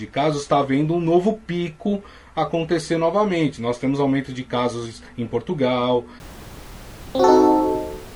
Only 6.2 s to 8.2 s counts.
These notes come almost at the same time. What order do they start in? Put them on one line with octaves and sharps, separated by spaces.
C4 F#4 A4 D#4